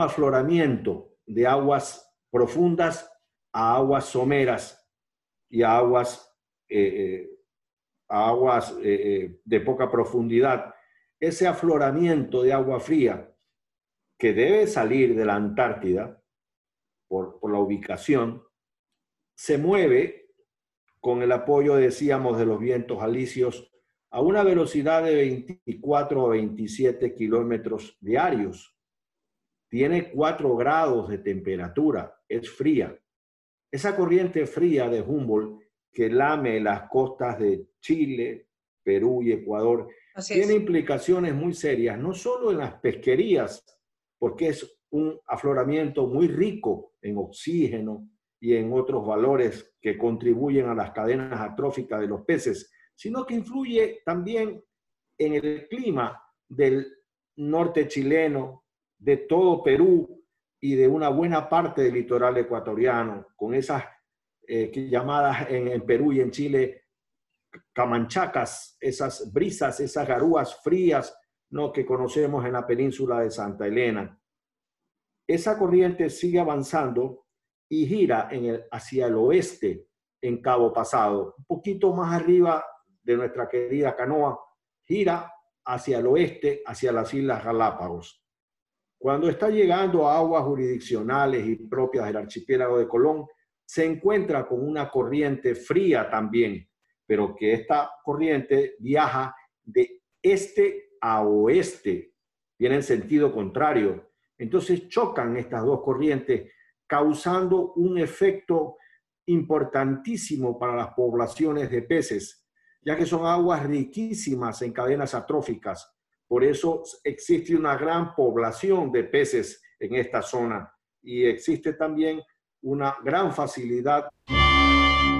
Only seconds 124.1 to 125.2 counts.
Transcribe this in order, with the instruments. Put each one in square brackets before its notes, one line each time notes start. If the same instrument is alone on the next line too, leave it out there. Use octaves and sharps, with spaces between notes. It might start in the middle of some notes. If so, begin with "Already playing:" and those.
[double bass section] C#2 [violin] D5 C6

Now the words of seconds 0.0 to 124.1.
afloramiento de aguas profundas a aguas someras y a aguas, eh, eh, aguas eh, de poca profundidad. Ese afloramiento de agua fría que debe salir de la Antártida por, la ubicación, se mueve con el apoyo, decíamos, de los vientos alisios a una velocidad de 24 o 27 kilómetros diarios. Tiene 4 grados de temperatura, es fría. Esa corriente fría de Humboldt que lame las costas de Chile, Perú y Ecuador tiene implicaciones muy serias, no solo en las pesquerías, porque es un afloramiento muy rico en oxígeno y en otros valores que contribuyen a las cadenas atróficas de los peces, sino que influye también en el clima del norte chileno, de todo Perú y de una buena parte del litoral ecuatoriano, con esas eh, llamadas en, Perú y en Chile camanchacas, esas brisas, esas garúas frías ¿no? que conocemos en la península de Santa Elena. Esa corriente sigue avanzando y gira en el, hacia el oeste en Cabo Pasado, un poquito más arriba de nuestra querida canoa, gira hacia el oeste, hacia las Islas Galápagos. Cuando está llegando a aguas jurisdiccionales y propias del archipiélago de Colón, se encuentra con una corriente fría también, pero que esta corriente viaja de este a oeste, viene en sentido contrario. Entonces chocan estas dos corrientes, causando un efecto importantísimo para las poblaciones de peces ya que son aguas riquísimas en cadenas atróficas. Por eso existe una gran población de peces en esta zona y existe también una gran facilidad